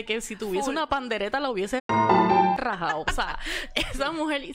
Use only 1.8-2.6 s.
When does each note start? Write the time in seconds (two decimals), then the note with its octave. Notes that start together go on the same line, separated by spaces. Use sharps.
1.89 A2 A#5 C6
2.09 F#3 A5 B5
2.29 F#3 G5 A5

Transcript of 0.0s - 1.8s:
que si tuviese Full. una pandereta la hubiese